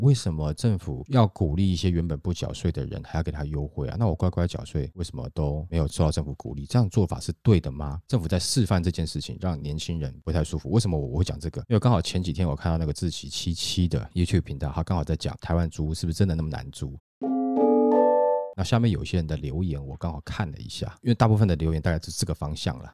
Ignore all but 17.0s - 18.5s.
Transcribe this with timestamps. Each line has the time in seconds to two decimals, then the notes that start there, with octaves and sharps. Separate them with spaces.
17.22 C4 G#4 C5 F5
17.56 B3 D4 A4 D5 G#5
17.92 B4 D5 F5 A5